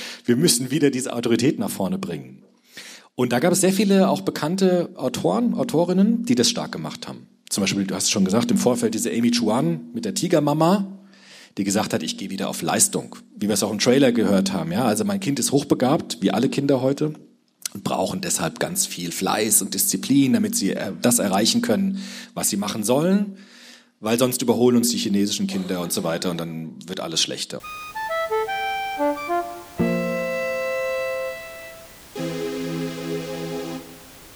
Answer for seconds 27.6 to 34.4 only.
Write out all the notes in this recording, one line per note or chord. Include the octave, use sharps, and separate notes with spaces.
D#6
A5
E5
A4
G5
D4
D6
F4
F3 A#3 C5 E5
E3 C4 G#4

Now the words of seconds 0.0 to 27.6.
Wir müssen wieder diese Autorität nach vorne bringen. Und da gab es sehr viele auch bekannte Autoren, Autorinnen, die das stark gemacht haben. Zum Beispiel, du hast es schon gesagt, im Vorfeld diese Amy Chuan mit der Tigermama, die gesagt hat, ich gehe wieder auf Leistung. Wie wir es auch im Trailer gehört haben. Ja, also mein Kind ist hochbegabt, wie alle Kinder heute, und brauchen deshalb ganz viel Fleiß und Disziplin, damit sie äh, das erreichen können, was sie machen sollen. Weil sonst überholen uns die chinesischen Kinder und so weiter und dann wird alles schlechter